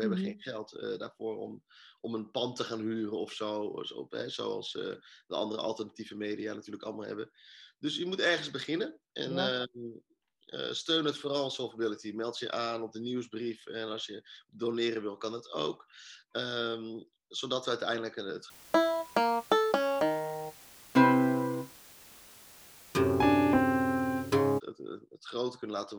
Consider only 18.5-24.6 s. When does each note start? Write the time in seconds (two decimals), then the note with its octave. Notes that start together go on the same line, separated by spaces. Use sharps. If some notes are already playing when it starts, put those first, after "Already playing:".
18.74 E4
19.16 A#3
19.52 A4
19.74 C#4
20.01 D#3
20.95 C3 C4 E4 B4 C5
22.95 F#2 A2 C3
23.20 D4 G#5
23.53 C4
24.32 G#2 C#3 C6